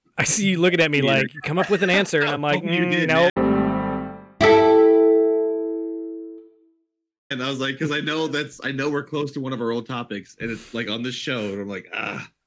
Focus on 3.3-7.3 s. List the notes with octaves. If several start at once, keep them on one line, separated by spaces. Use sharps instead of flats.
G#1 G3 A3 C4
E4 G4 A4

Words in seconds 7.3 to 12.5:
man. I was like, because I know that's I know we're close to one of our old topics, and it's like on this show, and I'm like, ah,